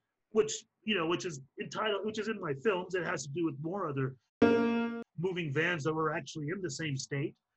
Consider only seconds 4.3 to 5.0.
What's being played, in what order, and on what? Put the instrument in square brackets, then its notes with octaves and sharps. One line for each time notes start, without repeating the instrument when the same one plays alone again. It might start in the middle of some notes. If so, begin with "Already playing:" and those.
[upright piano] A#3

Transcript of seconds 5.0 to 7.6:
moving vans that were actually in the same state